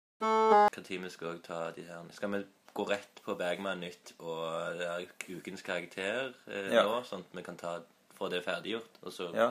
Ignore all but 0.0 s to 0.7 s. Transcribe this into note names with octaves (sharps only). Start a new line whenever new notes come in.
A3 A4
G#3 G#4